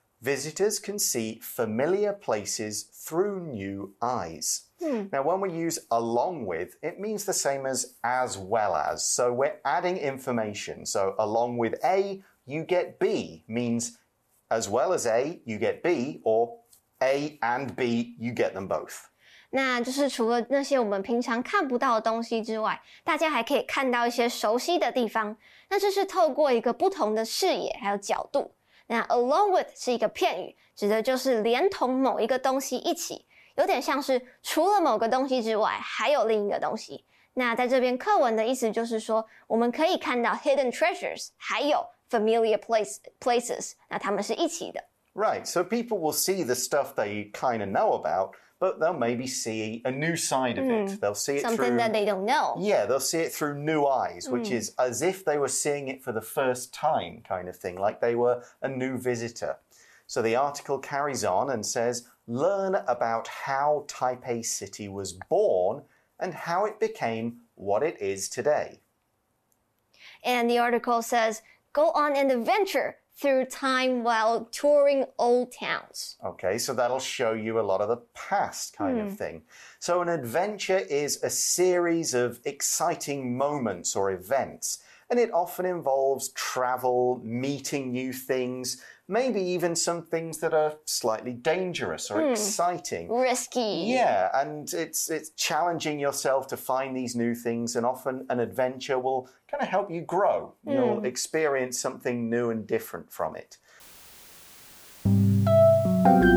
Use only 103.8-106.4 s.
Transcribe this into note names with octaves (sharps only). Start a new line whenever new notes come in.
G#2 C3 G3
E5
F#3
G3 B3 C4 F#4 F5 G5
G#1 F4 G6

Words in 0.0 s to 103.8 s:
visitors can see familiar places through new eyes. Hmm. Now, when we use along with, it means the same as as well as. So we're adding information. So along with A, you get B means as well as A, you get B, or A and B, you get them both. 那就是除了那些我们平常看不到的东西之外，大家还可以看到一些熟悉的地方。那这是透过一个不同的视野还有角度。那 along with 是一个片语，指的就是连同某一个东西一起，有点像是除了某个东西之外，还有另一个东西。那在这边课文的意思就是说，我们可以看到 hidden treasures，还有 familiar place places，那它们是一起的。Right, so people will see the stuff they kind of know about, but they'll maybe see a new side of it. Hmm. They'll see it Something through. that they don't know. Yeah, they'll see it through new eyes, which hmm. is as if they were seeing it for the first time, kind of thing, like they were a new visitor. So the article carries on and says learn about how Taipei City was born and how it became what it is today. And the article says, go on an adventure through time while touring old towns. Okay, so that'll show you a lot of the past kind of hmm. thing. So, an adventure is a series of exciting moments or events, and it often involves travel, meeting new things, maybe even some things that are slightly dangerous or hmm. exciting. Risky. Yeah, and it's it's challenging yourself to find these new things, and often an adventure will kind of help you grow. You'll hmm. experience something new and different from it.